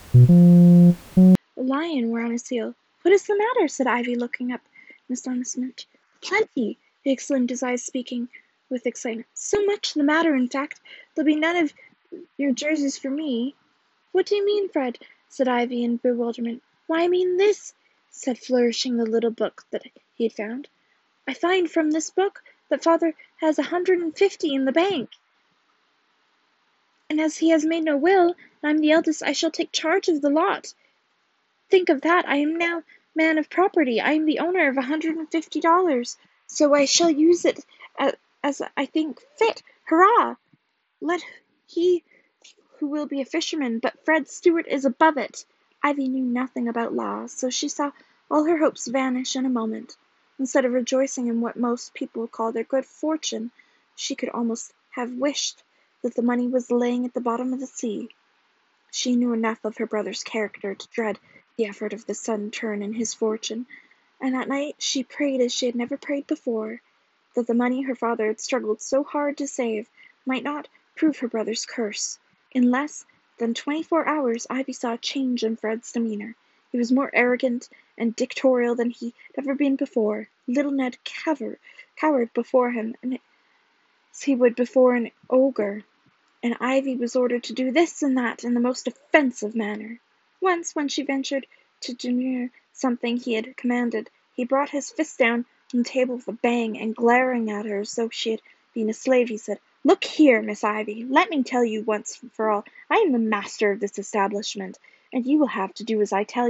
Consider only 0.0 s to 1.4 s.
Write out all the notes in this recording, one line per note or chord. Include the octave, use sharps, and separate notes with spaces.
B2
F3
F#3